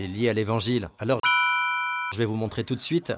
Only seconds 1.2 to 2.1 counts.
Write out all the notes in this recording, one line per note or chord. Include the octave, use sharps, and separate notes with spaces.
B5 E6 F#6 D7 G7